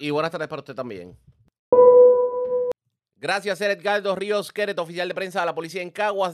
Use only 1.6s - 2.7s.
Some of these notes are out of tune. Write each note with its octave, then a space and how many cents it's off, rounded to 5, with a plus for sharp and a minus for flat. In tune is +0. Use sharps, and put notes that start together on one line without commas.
B4 +5